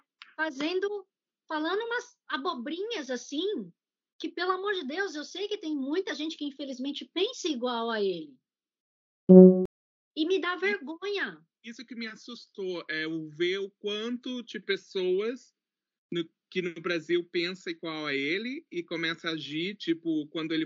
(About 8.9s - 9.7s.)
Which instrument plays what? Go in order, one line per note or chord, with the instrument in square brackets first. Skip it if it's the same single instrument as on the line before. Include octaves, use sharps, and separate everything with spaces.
[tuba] F#3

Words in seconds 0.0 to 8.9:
Fazendo, falando umas abobrinhas assim, que pelo amor de Deus, eu sei que tem muita gente que infelizmente pensa igual a ele.